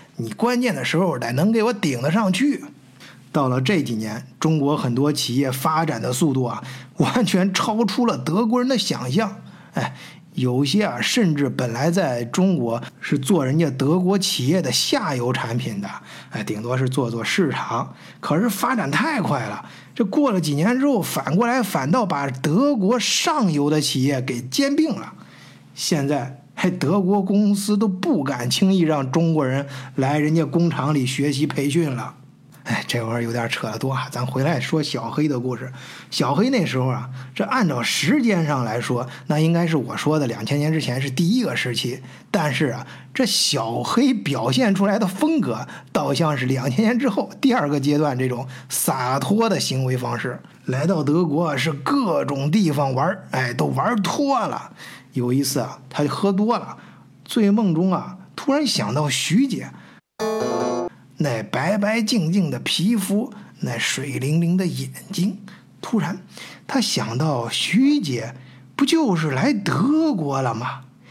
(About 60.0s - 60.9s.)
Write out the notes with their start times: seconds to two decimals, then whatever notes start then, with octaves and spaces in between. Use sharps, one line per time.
60.19 G#3 A3
60.40 B2
60.50 F3
60.60 B2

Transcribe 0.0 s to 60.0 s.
你关键的时候得能给我顶得上去。到了这几年，中国很多企业发展的速度啊，完全超出了德国人的想象。哎，有些啊，甚至本来在中国是做人家德国企业的下游产品的，哎，顶多是做做市场。可是发展太快了，这过了几年之后，反过来反倒把德国上游的企业给兼并了。现在。还德国公司都不敢轻易让中国人来人家工厂里学习培训了。哎，这会儿有点扯得多啊，咱回来说小黑的故事。小黑那时候啊，这按照时间上来说，那应该是我说的两千年之前是第一个时期。但是啊，这小黑表现出来的风格，倒像是两千年之后第二个阶段这种洒脱的行为方式。来到德国是各种地方玩，哎，都玩脱了。有一次啊，他就喝多了，醉梦中啊，突然想到徐姐，